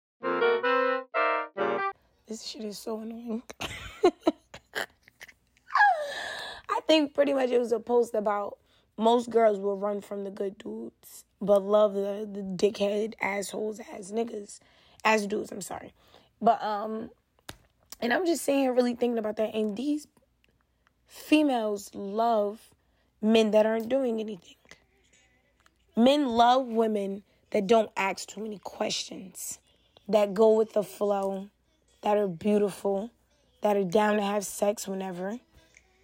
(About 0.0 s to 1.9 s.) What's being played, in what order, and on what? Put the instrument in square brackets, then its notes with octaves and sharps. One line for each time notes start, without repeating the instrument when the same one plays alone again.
[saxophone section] F2 A#3 C4
B2 A3 A#3 F#4 A#4
C4 B4
D#4 A#4 C5 D5 E5 F5
A#2 C#3 G3
G4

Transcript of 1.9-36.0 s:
This shit is so annoying. I think pretty much it was a post about most girls will run from the good dudes but love the, the dickhead assholes as niggas, as dudes, I'm sorry. But, um, and I'm just saying really thinking about that. And these females love men that aren't doing anything. Men love women that don't ask too many questions, that go with the flow, that are beautiful, that are down to have sex whenever,